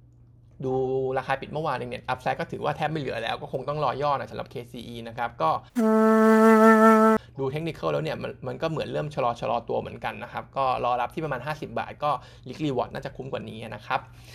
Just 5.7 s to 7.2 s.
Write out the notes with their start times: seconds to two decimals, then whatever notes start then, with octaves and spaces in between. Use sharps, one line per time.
5.76 B3
5.80 A3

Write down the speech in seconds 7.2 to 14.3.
ดูเทคนิคแล้วเนี่ยมันมันก็เหมือนเริ่มชะลอชะลอตัวเหมือนกันนะครับ ก็รอรับที่ประมาณ 50 บาท ก็ risk reward น่าจะคุ้มกว่านี้นะครับ